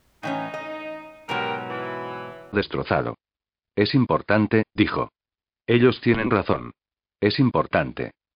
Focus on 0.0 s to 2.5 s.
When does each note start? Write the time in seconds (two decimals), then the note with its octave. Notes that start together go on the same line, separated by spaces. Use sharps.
0.23 A2 E3 C#4 D#4
0.54 D#5
1.29 G#2 B2 F#3 G3 G4 A#4
1.70 E3